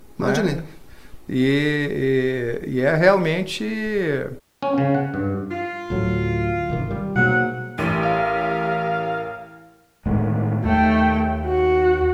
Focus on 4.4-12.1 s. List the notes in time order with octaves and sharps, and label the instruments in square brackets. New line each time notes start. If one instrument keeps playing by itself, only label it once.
[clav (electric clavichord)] C#4
C#3
F#5
G2
[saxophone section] F4
[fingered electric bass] D2 A2 F#3
G#1 C3 D#3
G3
[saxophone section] G#2 F#3 F#5 [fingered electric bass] B2 A#3
[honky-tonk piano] A1 [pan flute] G4 [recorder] A#4
[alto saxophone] F5
[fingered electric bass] A2 D#3 G#3
[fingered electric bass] D#2 [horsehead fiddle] A3 G5
[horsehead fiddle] F#4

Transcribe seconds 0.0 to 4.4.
Imaginei. né? E, e- e é realmente